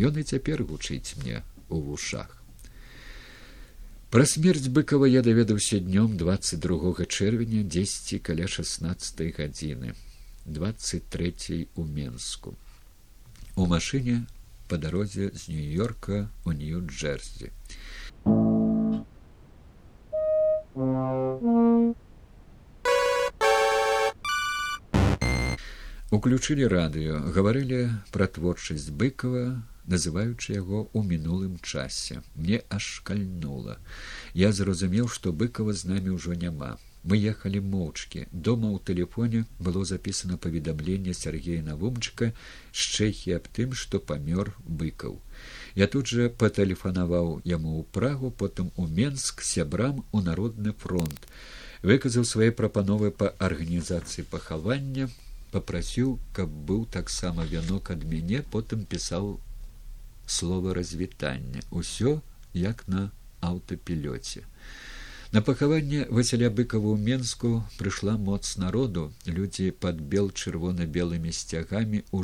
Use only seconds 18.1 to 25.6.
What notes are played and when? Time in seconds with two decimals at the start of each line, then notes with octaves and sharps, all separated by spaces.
18.26 A1 A2
20.13 D#5
20.76 C3
21.41 A#3
22.85 B4 C#5
23.41 A4 C#5 G5
24.25 D6 F#6
24.93 C#2 G2
25.21 B1 C7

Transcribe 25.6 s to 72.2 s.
Уключылі радыё гаварылі пра творчасць быкова называючы яго ў мінулым часе. Мне аж кальнула я зразумеў што быкова з намі ўжо няма мы ехалі моўчкі дома ў тэлефоне было запісана паведамленне сергея навумчыка з чэхі аб тым што памёр быкаў я тут жа патэлефанаваў яму ў прагу потым у менск сябрам у народны фронт. Выказаў свае прапановы па арганізацыі пахавання попрасіў каб быў таксама вянок ад мяне потым пісаў слова развітання усё як на аўтапілёце На пахаванне Васяля быкаву ў Менску прыйшла моц народу, людзі пад бел чырвона-белымі сцягамі ў